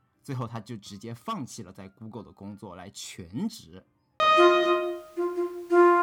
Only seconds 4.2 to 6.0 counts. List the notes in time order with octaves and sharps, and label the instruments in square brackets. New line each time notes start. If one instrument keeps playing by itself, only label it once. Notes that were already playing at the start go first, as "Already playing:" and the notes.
Already playing: [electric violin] D#5
[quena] F4
F4
F4
F4
F4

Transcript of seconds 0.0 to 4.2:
最后他就直接放弃了在 Google 的工作，来全职